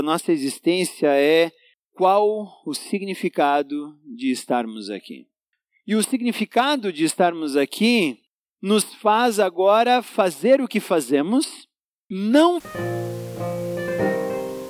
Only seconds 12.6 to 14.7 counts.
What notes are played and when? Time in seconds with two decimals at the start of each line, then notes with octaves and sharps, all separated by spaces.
12.65 D#5
12.74 A#2 F3 D5
13.36 A#2 F3
13.77 D5
13.88 C5
13.98 C3 D#3 G3 A#4
14.30 C5